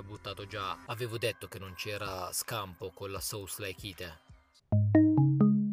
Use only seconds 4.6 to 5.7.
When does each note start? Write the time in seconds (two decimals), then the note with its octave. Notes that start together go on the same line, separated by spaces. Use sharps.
4.72 G#2
4.95 D#4
5.18 C#3
5.41 G#3